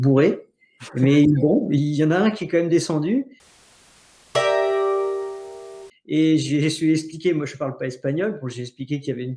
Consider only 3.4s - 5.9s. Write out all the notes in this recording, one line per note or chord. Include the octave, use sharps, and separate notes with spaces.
G4 A#4 D5 E5